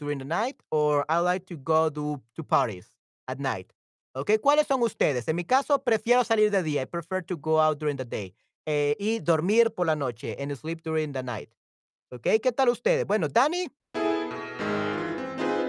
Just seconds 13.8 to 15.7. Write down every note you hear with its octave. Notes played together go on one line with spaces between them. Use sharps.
B3 E4 G#4 A4
B2
G#1 D#3 G#3
E3 F4
C4
C4 D#4 F4 G#4 B4